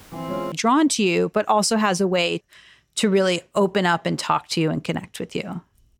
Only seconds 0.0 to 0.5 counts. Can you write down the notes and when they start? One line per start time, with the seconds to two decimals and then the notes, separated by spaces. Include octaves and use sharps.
0.12 E3 C4
0.28 G#3 C#4 F4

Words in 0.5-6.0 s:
drawn to you, but also has a way to really open up and talk to you and connect with you.